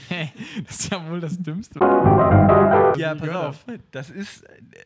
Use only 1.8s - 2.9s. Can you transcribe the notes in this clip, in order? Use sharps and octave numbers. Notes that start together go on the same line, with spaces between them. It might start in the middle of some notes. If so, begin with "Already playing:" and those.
G#3 B3 C#4 F4 F#4
G#1 F2 G4 G5
C5 D#5 E5
G1 G#2 F5 G5
G3 F4 F#4 G#4 D#5 E5
G4 A4 B4 F5 G5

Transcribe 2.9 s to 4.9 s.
was ja, ich pass auf, das ist äh,